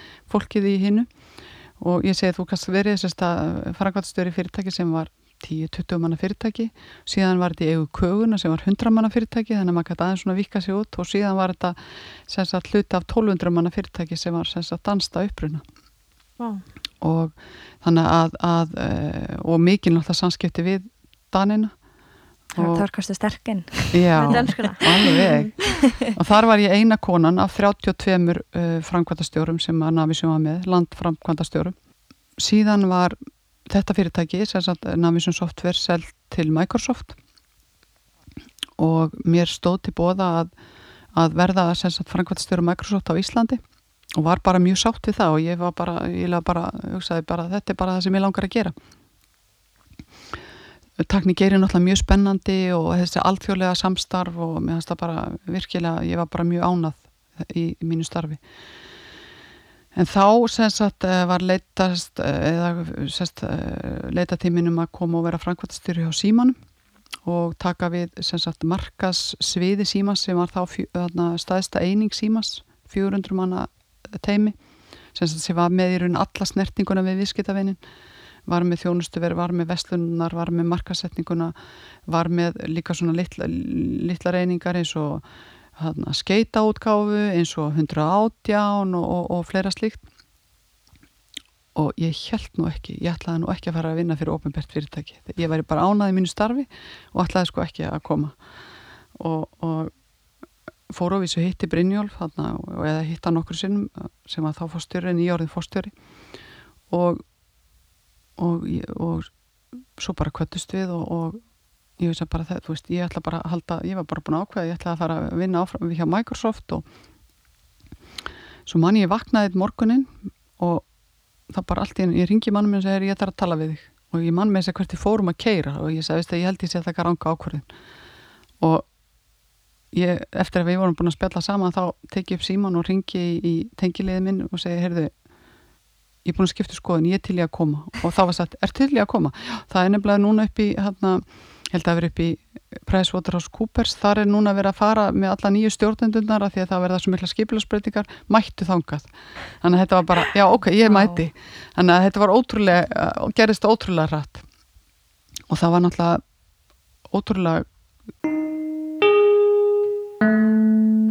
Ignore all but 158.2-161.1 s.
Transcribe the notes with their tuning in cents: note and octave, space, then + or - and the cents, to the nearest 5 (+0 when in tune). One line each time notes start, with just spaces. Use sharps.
D#4 +0
G#4 -15
A3 -15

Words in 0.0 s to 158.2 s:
fólkið í hinnu og ég segi þú kannski verið þessast að frangvæðstöri fyrirtæki sem var 10-20 manna fyrirtæki. Síðan var þetta í eigu köguna sem var 100 manna fyrirtæki þannig að maður gæti aðeins svona vika sig út. Og síðan var þetta sagt, hluti af 1200 manna fyrirtæki sem var sagt, dansta uppruna. Wow. og þannig að, að eh, og mikið náttúrulega samskipti við danina Það var kannski sterkinn Já, alveg. Og þar var ég eina konan af 32 uh, framkvæmtastjórum sem að Navision var með, landframkvæmtastjórum síðan var þetta fyrirtæki, Navision Software selt til Microsoft. Og mér stóð til bóða að, að verða framkvæmtastjórum Microsoft á Íslandi. Og var bara mjög sátt við það og ég var bara, ég bara, hugsaði bara þetta er bara það sem ég langar að gera Taknik er náttúrulega mjög spennandi og þessi alþjóðlega samstarf og mér finnst það bara virkilega, ég var bara mjög ánað í, í mínu starfi. En þá sagt eh, var leitast, eh, eh, leitatíminum að koma og vera framkvæmstýri hjá Símanum og taka við sagt markas sviði Símas sem var þá fjö, staðista eining Símas, 400 manna teimi sem, sem var með í raun alla snertinguna við viðskiptaveinin var með þjónustuver, var með vestlunar, var með markasetninguna, var með líka svona litla, litla reyningar eins og skeita útgáfu, eins og 118 og, og, og fleira slíkt. Og ég held nú ekki, ég ætlaði nú ekki að fara að vinna fyrir ofinbært fyrirtæki, ég væri bara ánaði mínu starfi og ætlaði sko ekki að koma. Og, og fór á vísu hitti Brynjólf eða hitta nokkur sinnum sem að þá fórstjóri, nýjórið fórstjóri og og, og svo bara kvöttust við og, og ég veist að bara það, þú veist, ég ætla bara að halda, ég var bara búin að ákveða, ég ætla að fara að vinna áfram við hjá Microsoft og svo mann ég vaknaði morgunin og það bara allt í enn, ég ringi mannum minn og segir ég þarf að tala við þig. Og ég mann með þess að hvert ég fórum að keira og ég sagði, veist að ég held ég sé að það ekki ranga ákvörðin og ég, eftir að við vorum búin að spjalla saman þá teki upp síman og ringi í tengiliðið minn og segi, heyrðu ég er búin að skipta skoðun, ég er til ég að koma. Og þá var sagt, er til ég að koma? Það er nefnilega núna upp í, hérna, held að vera upp í PricewaterhouseCoopers, þar er núna verið að fara með alla nýju stjórnendunnar af því að það verða svo mikla skipilarsbreytingar, mættu þangað. Þannig að þetta var bara, já ok, ég mæti. Þannig að þetta var ótrúlega og gerist ótrúlega rætt og það var náttúrulega ótrúlega